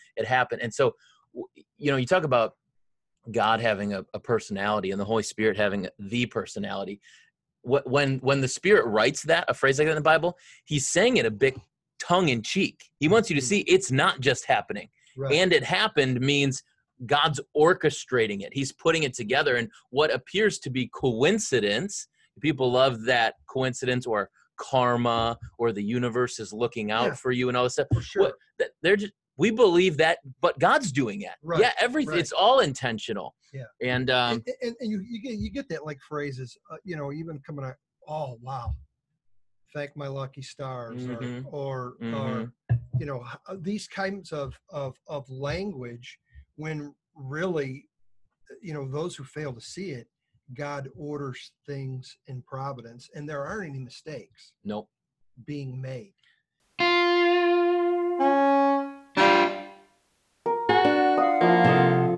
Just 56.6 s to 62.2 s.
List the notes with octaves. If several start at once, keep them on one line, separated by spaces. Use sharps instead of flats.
F4
C#4
G3 D4 F4
A#4
F#4 G#4 F#5
D4
F4 F5 F#5 D#6
F3 A#3 E4
C3 A4 D#6